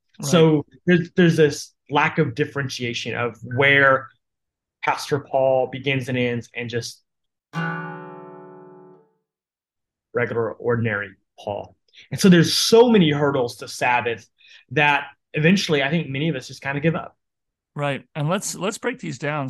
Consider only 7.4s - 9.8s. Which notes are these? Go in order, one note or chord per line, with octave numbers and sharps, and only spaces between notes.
D3 E3 F#3 G#3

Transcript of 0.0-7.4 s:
Right. So there's, there's this lack of differentiation of where Pastor Paul begins and ends and just